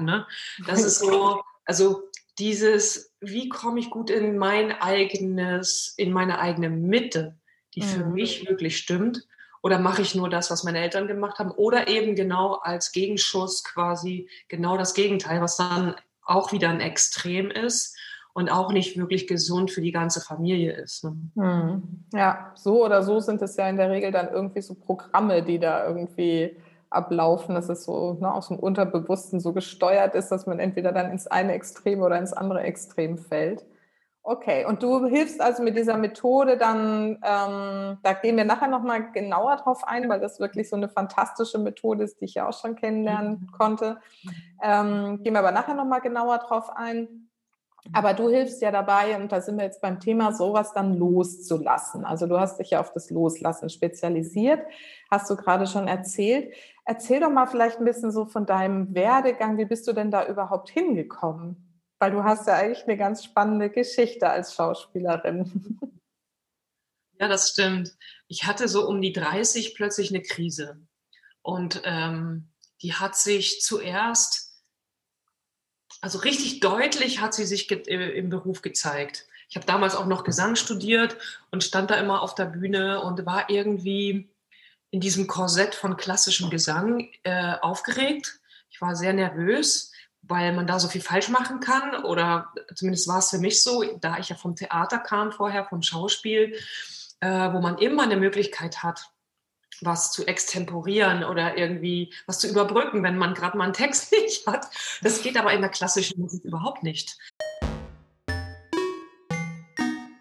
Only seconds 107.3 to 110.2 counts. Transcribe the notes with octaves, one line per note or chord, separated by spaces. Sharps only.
D#5
G#1 D2
F2 A6
E4 F#4
E3 C7
B3 D#4 A#6